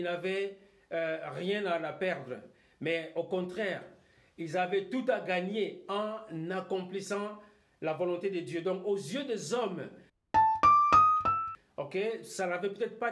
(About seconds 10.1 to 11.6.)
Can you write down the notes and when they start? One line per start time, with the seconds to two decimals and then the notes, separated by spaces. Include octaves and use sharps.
10.34 A5
10.63 D6
10.93 D#6
11.25 E6